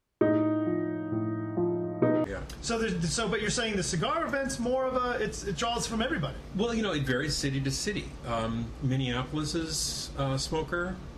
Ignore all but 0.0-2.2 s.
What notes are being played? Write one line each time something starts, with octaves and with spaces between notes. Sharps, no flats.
A2 D#4
F3
A2
F3
B2 D#4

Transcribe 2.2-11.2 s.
Yeah. So, there's, so, but you're saying the cigar event's more of a it's it draws from everybody. Well, you know, it varies city to city. Um, Minneapolis's uh, Smoker,